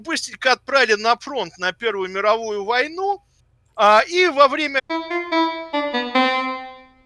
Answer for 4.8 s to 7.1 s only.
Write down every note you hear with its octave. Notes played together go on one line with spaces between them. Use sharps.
E4
F4
E4
D4
B3
C4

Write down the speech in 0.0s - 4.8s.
быстренько отправили на фронт на Первую мировую войну, и во время